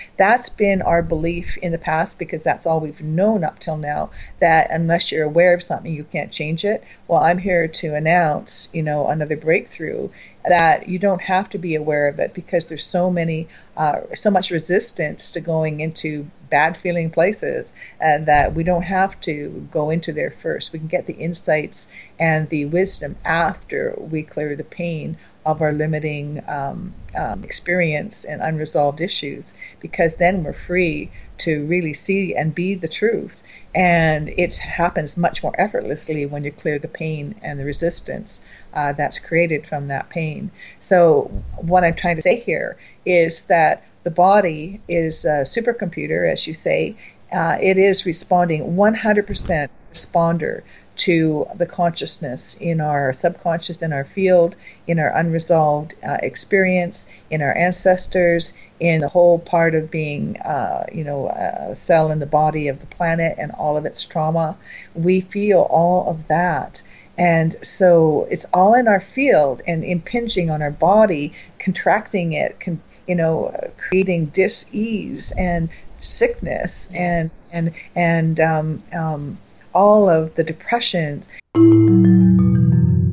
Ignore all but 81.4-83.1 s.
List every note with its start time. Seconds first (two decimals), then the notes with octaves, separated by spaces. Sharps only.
81.55 A2 E4
81.72 A2
81.88 F#3
82.05 F#3
82.21 E2
82.39 B2
82.55 E3
82.72 F#2
82.89 C#3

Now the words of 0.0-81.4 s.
That's been our belief in the past because that's all we've known up till now. That unless you're aware of something, you can't change it. Well, I'm here to announce, you know, another breakthrough that you don't have to be aware of it because there's so many, uh, so much resistance to going into bad feeling places, and that we don't have to go into there first. We can get the insights and the wisdom after we clear the pain of our limiting um, um, experience and unresolved issues, because then we're free to really see and be the truth and it happens much more effortlessly when you clear the pain and the resistance uh, that's created from that pain. So, what I'm trying to say here is that the body is a supercomputer, as you say. Uh, it is responding 100% responder to the consciousness in our subconscious, in our field, in our unresolved uh, experience, in our ancestors, in the whole part of being, uh, you know, a cell in the body of the planet and all of its trauma. We feel all of that. And so it's all in our field and impinging on our body, contracting it, con- you know, creating dis-ease and sickness and and and um, um, all of the depressions.